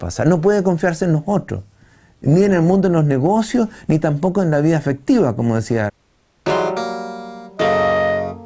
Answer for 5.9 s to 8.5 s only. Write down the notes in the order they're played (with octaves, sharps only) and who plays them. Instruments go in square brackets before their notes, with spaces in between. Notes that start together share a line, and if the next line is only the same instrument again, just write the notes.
[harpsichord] G#2 E3 C6 [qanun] F#3 G3
[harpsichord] A#3
[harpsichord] F#2 C#3 [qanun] A#3 A4 [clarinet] D#5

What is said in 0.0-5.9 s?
pasar. No puede confiarse en nosotros ni en el mundo de los negocios, ni tampoco en la vida afectiva, como decía